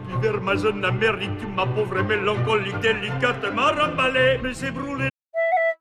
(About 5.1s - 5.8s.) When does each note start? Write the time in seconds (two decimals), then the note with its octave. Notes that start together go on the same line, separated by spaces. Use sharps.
5.34 E5
5.51 F#5
5.56 E5